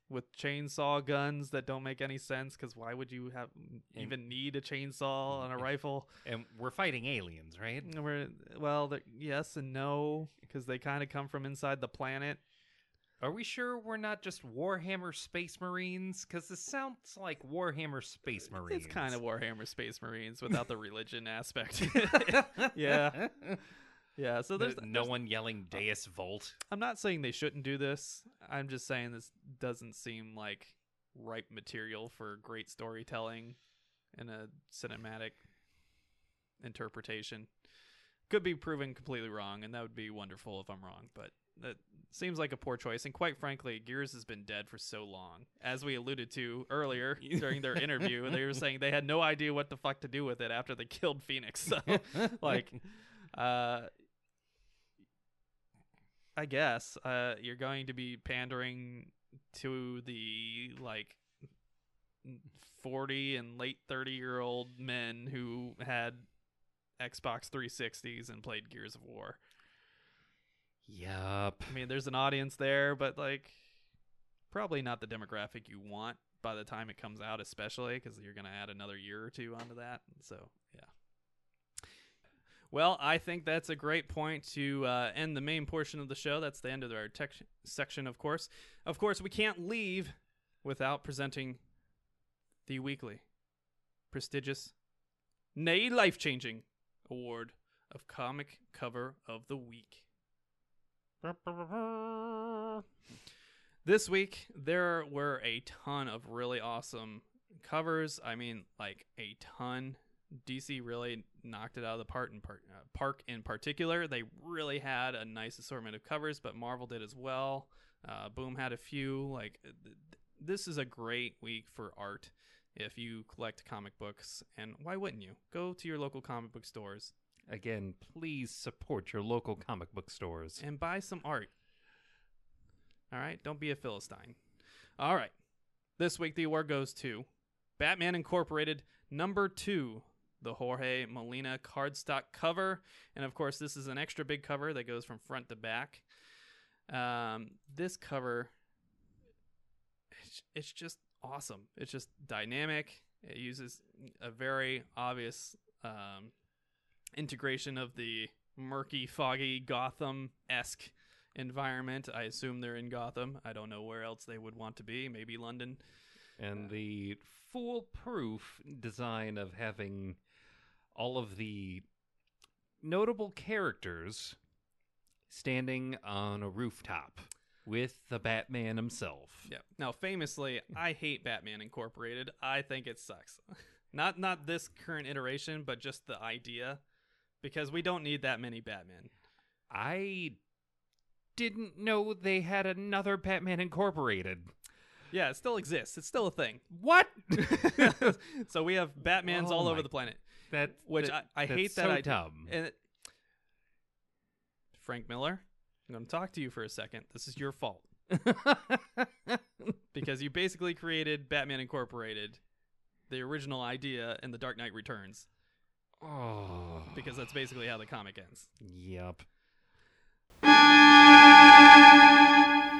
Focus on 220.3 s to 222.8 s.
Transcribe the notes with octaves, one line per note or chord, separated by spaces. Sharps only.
D4 G#5